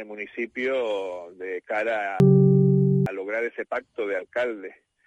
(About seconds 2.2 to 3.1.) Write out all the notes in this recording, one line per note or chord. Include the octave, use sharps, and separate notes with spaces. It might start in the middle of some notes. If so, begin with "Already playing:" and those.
Already playing: C#3 F#3 G4